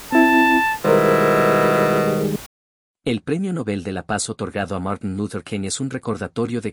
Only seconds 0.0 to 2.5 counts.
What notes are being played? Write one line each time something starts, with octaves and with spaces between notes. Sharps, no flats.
C4 E4 A5
B2 D#3 G3 G#3 E4 A#4 C5